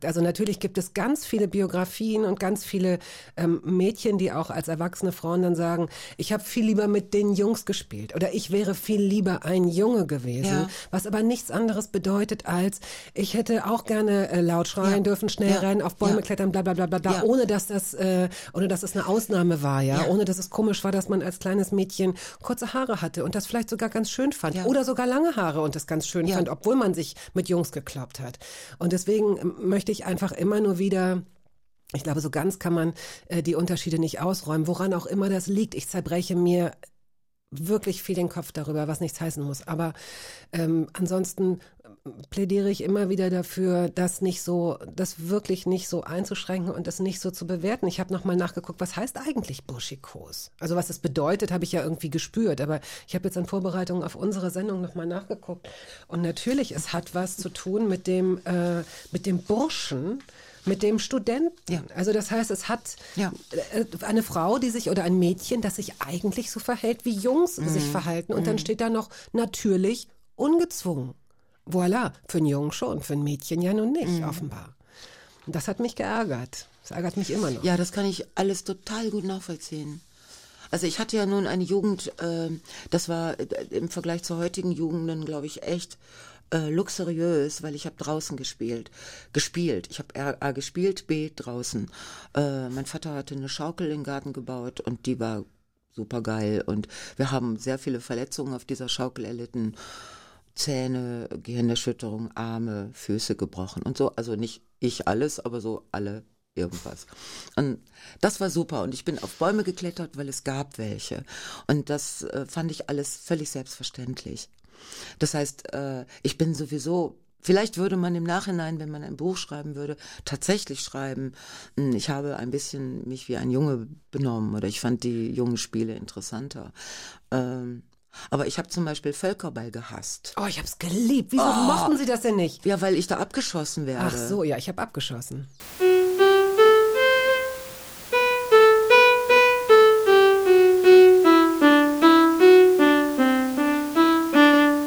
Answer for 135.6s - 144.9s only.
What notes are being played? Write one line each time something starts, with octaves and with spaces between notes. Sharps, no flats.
F#4
G4
A4
C5
B4
A4
B4
B4
A4
G4
F#4
F#4
E4
D4
E4
F#4
D4
C4
D4
E4
D4